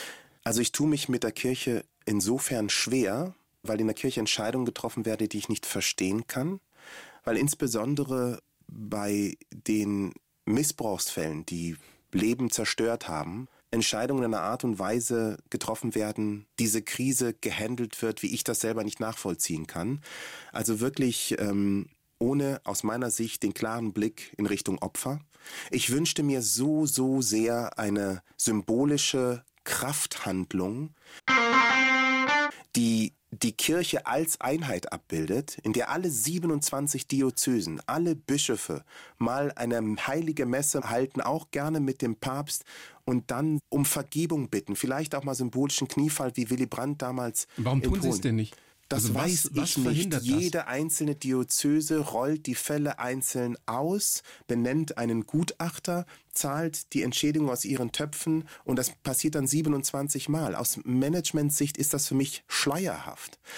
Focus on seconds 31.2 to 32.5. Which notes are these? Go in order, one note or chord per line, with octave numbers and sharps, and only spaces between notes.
C4
A#3
C4
A#3
C4
D4